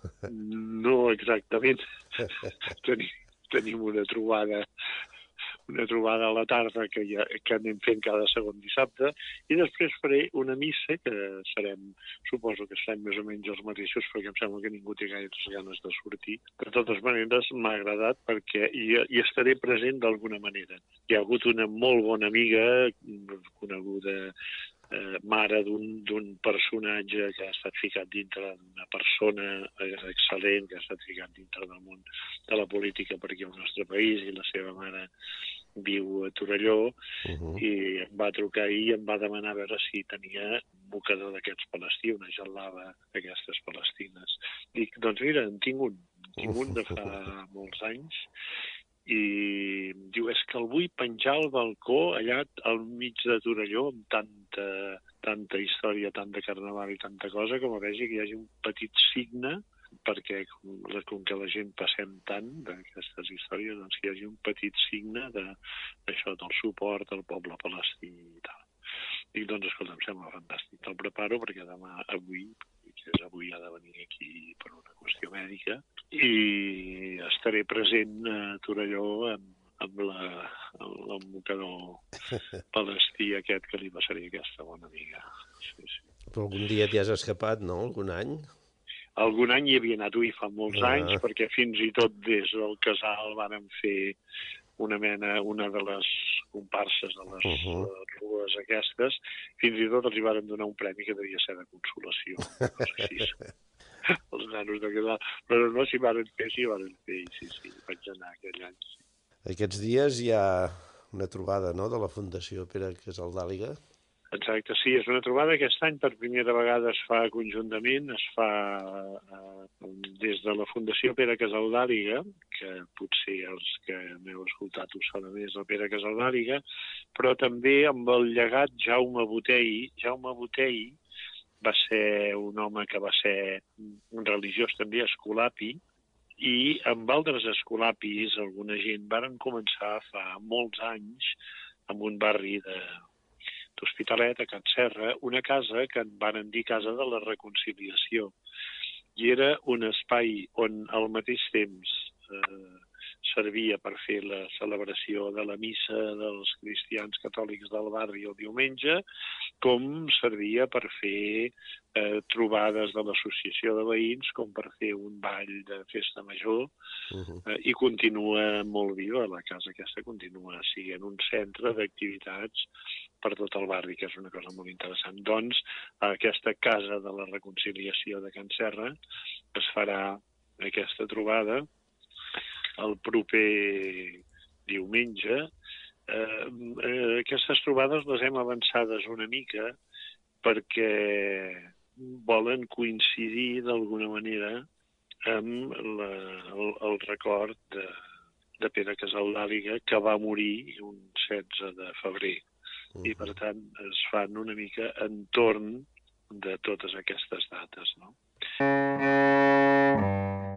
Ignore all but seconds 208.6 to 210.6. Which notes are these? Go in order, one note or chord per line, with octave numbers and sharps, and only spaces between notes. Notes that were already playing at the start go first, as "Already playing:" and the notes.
Already playing: C#3
C#3
G2